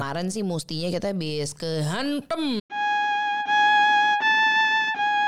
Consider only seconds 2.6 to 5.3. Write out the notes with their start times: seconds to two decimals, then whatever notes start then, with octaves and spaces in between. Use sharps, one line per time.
2.74 G#5
3.47 G#5
4.22 A5
4.97 G#5